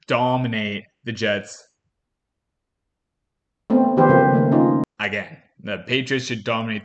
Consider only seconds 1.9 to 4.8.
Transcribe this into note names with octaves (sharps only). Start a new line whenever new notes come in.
A3 B3 C4
D#3 F3 G4 B4 C5
C#3 G3 C4 A4 A#4
D#3 A3 A#3
C#4 D#4 F4